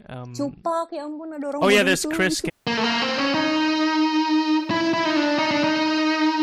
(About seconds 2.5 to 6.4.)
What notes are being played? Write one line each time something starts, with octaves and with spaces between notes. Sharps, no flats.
A#3
A3
A#3
C4
C#4
D#4
E4
E4
D#4
D4
D#4
D4
D#4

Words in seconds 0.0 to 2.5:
Um, Cupak, ya ampun ada orang Oh yeah, baru there's itu, Chris lucu